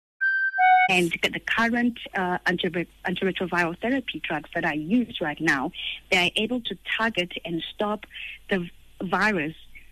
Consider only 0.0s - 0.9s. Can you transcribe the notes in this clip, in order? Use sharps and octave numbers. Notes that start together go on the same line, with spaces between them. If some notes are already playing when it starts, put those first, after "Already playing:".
G6
F#5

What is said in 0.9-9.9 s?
And the current uh, antiretroviral therapy drugs that are used right now, they are able to target and stop the virus